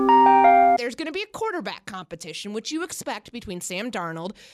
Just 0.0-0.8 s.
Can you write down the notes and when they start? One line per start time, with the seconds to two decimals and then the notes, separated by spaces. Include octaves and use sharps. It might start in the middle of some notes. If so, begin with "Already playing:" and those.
Already playing: C4 G4
0.09 A#5
0.26 G5
0.44 F5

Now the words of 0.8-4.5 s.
there's going to be a quarterback competition, which you expect between Sam Darnold,